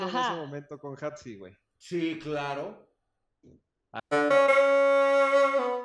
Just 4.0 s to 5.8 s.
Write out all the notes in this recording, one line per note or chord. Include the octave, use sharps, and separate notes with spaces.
D3
C#4
C#4
B3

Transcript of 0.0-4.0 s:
en ese momento con Hatsi, güey. Sí, claro. A